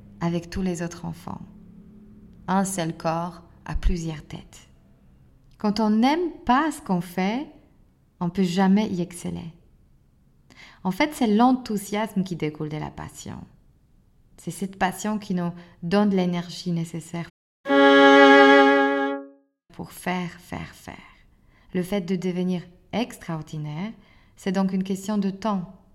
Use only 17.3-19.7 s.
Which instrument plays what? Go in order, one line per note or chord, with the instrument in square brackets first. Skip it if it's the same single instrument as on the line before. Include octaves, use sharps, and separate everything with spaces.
[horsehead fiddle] C#4 G#4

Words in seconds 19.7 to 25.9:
pour faire, faire, faire. Le fait de devenir extraordinaire, c'est donc une question de temps